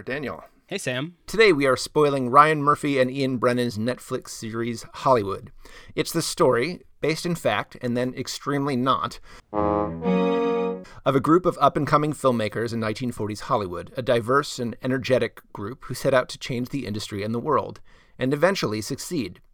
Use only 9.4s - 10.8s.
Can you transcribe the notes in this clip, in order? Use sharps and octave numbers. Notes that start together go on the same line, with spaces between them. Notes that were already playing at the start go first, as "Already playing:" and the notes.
E2 G#2
F#3 A#3 C#4 D#6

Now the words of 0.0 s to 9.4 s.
Daniel. Hey, Sam. Today we are spoiling Ryan Murphy and Ian Brennan's Netflix series Hollywood. It's the story, based in fact and then extremely not,